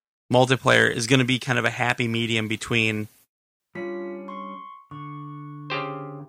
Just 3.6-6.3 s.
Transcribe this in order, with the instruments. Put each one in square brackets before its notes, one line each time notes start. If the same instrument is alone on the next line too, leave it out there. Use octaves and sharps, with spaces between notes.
[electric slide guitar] G3 C#4 D4 [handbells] F4 B6
[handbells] C6 C#6
[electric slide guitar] D3 [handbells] C#6
[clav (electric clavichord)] C#3 G4 C5